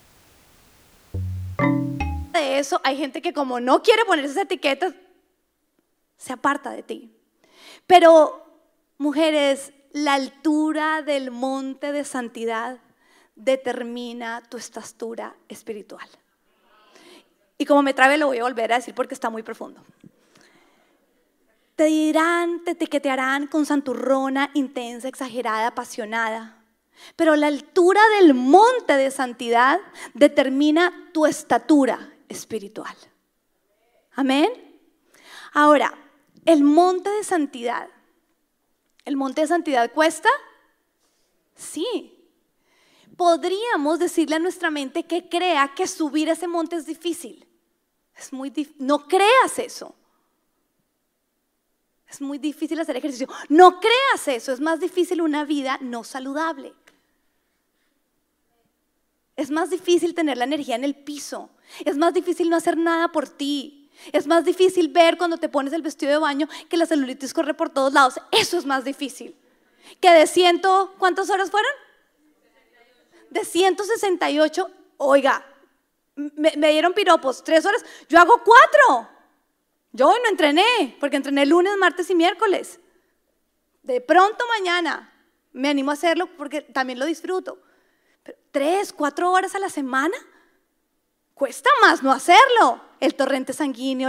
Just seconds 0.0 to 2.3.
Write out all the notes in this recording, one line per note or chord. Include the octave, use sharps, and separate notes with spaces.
F#2
C3 F3 C#4 D#4
D#2 G#5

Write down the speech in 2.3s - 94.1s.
de eso, hay gente que como no quiere poner esa etiqueta, se aparta de ti. Pero, mujeres, la altura del monte de santidad determina tu estatura espiritual. Y como me trabe, lo voy a volver a decir porque está muy profundo. Te dirán, te etiquetearán con santurrona, intensa, exagerada, apasionada. Pero la altura del monte de santidad determina tu estatura espiritual. Amén. Ahora, el monte de santidad. ¿El monte de santidad cuesta? Sí. Podríamos decirle a nuestra mente que crea que subir ese monte es difícil. Es muy no creas eso. Es muy difícil hacer ejercicio. No creas eso, es más difícil una vida no saludable. Es más difícil tener la energía en el piso. Es más difícil no hacer nada por ti. Es más difícil ver cuando te pones el vestido de baño que la celulitis corre por todos lados. Eso es más difícil. Que de ciento, ¿cuántas horas fueron? De 168, oiga, me, dieron piropos, tres horas, yo hago cuatro. Yo hoy no entrené, porque entrené lunes, martes y miércoles. De pronto mañana me animo a hacerlo porque también lo disfruto. Tres, cuatro horas a la semana, cuesta más no hacerlo. El torrente sanguíneo,